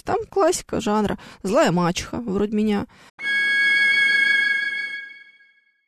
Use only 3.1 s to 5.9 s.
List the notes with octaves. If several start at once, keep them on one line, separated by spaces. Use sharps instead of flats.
G#6 C#7